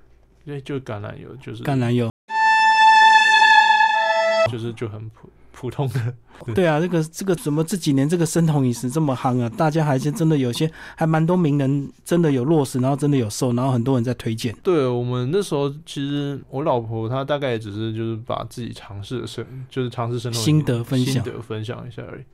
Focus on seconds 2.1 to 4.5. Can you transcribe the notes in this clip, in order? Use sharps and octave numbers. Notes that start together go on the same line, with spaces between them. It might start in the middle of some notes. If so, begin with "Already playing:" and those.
A5
E5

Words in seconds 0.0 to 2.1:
因为就橄榄油，就是橄榄油。